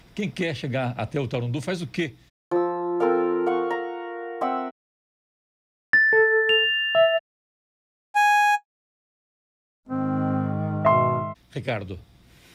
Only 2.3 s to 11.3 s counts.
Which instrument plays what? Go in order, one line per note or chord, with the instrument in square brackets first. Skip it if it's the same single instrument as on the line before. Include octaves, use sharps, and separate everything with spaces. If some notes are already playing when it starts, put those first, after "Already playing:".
[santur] F3 E6
C4 A4 A#4 F5
F5 F#5 C#6
A#5
C4 E5 F#5 E6
[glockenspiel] A6
[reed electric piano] A4
[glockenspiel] F7
[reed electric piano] E5
[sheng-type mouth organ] G#5
[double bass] G#2 D#3 [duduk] C4
[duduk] B2 [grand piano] E5 C6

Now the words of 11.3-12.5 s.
Ricardo?